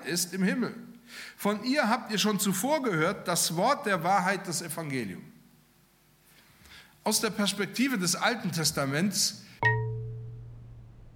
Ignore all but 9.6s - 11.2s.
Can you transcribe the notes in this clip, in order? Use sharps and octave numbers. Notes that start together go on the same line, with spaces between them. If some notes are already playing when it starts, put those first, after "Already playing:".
A#2 A#6